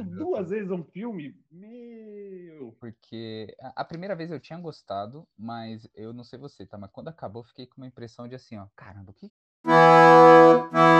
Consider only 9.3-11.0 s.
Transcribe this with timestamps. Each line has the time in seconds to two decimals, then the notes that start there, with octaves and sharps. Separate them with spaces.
9.67 E3 B3 E4
10.72 E3 B3 E4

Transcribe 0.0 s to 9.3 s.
duas vezes um filme. Meu. Porque a, primeira vez eu tinha gostado, mas eu não sei você, tá? Mas quando acabou, eu fiquei com uma impressão de assim, ó, caramba, o que,